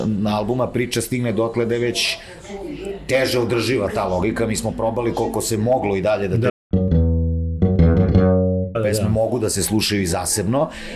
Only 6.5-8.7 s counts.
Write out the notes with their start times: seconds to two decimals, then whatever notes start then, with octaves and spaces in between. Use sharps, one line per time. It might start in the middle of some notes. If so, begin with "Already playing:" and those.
6.73 F#2
6.91 E2
7.62 F#2
7.79 E2
7.97 F#2
8.08 E2
8.15 F#2